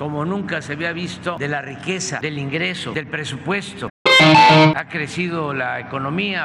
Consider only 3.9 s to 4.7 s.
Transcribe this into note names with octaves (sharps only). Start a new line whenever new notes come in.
C5
D#3
B3 A5
D#3